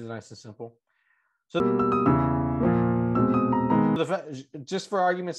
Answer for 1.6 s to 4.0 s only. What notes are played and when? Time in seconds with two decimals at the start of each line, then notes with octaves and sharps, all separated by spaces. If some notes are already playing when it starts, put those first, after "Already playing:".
Already playing: B2 G3 A#3 E6
1.79 E6
1.92 D#6
2.06 E2 C#3 E3 E6
2.60 A#2 F3 A#3
3.15 B2 G#3 C4 E6
3.34 D#6
3.52 A#5
3.70 D#3 G#3 B3 A#5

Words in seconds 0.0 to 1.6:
it nice and simple. So